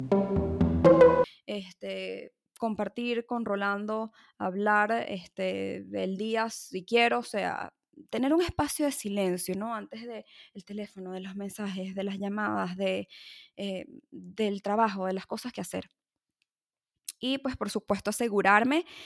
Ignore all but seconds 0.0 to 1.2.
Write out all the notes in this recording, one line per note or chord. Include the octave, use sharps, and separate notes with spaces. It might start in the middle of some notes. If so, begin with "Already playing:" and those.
Already playing: C3
G3
E2
E2
E3 C5
B4